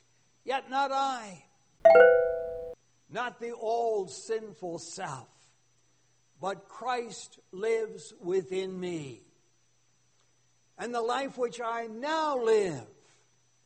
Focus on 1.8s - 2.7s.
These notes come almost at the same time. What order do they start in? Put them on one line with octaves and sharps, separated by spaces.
E5 G5 B4 C5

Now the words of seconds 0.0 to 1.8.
Yet not I,